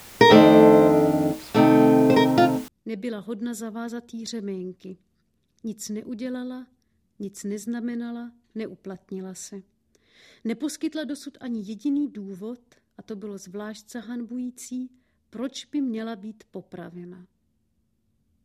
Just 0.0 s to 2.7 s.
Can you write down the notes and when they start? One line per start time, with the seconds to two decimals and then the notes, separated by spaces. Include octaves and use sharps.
0.21 A#4
0.30 F2 D#3 A3 D4 C5
1.54 C3 D#3 A3 C4
2.10 C5
2.16 A#4
2.38 F4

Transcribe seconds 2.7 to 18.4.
Nebyla hodna zavázat jí řeményky. Nic neudělala, nic neznamenala, neuplatnila se. Neposkytla dosud ani jediný důvod, a to bylo zvlášť zahanbující, proč by měla být popravena.